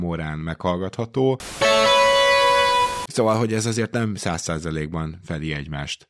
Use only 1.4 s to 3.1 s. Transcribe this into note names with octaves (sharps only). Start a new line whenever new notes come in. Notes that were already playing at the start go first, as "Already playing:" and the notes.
A4 C#5 E5
B4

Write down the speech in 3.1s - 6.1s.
Szóval, hogy ez azért nem száz százalékban fedi egymást.